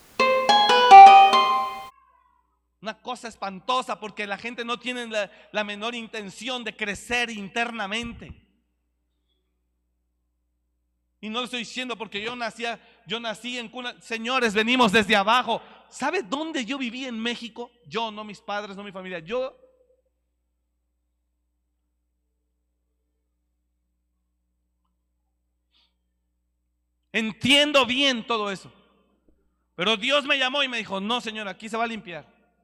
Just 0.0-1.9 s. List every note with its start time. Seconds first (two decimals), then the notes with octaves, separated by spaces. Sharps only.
0.20 C5
0.49 G#5
0.69 B4
0.91 G4
1.06 D#5
1.33 C6